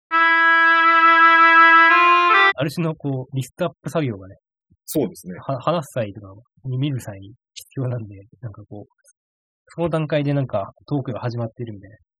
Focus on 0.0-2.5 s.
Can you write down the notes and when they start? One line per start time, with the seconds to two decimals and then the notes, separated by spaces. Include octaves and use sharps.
0.13 E4
1.90 F4
2.29 A4
2.34 G4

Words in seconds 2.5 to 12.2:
ある種のこう、リストアップ作業がね、そうですね。は話す際とかに見る際に必要なんで、なんかこう、その段階でなんかトークが始まってるみたいな。